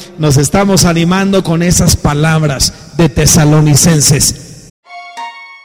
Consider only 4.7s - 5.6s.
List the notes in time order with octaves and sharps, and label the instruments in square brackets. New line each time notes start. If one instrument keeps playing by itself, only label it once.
[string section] F5 C#6
[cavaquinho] A#5 [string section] C#6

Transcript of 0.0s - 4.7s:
Nos estamos animando con esas palabras de tesalonicenses.